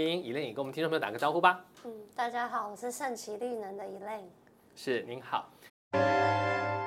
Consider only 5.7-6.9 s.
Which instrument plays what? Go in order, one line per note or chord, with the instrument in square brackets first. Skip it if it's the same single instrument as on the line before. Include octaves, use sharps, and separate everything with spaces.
[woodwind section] G#2 [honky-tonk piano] G3 C#4 D4 [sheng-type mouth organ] F5 A5 C6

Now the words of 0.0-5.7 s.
Elaine，跟我们听众朋友打个招呼吧。嗯，大家好，我是盛奇绿能的 Elaine。是，您好。